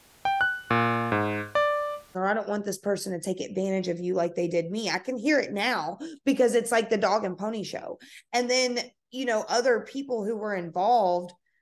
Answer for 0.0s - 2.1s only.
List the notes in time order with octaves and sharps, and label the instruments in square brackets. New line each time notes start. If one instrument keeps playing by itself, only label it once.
[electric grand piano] G5
F#6
A#2
G#2
D5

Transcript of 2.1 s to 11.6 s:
or i don't want this person to take advantage of you like they did me i can hear it now because it's like the dog and pony show and then you know other people who were involved